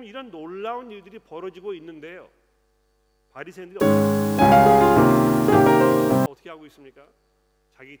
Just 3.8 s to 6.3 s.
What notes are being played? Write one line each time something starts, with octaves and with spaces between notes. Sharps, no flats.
G#2 D#3 G#3 C#4 C#5
C#2 C#3 G3 C#4 G#5
F5
G#4
F4
C3 D#3 A#3 C#4
G#4
C3 D#3 A#3 C#4 G4
A#4
C5
C3 G3 C4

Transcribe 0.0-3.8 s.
이런 놀라운 일들이 벌어지고 있는데요. 바리새인들이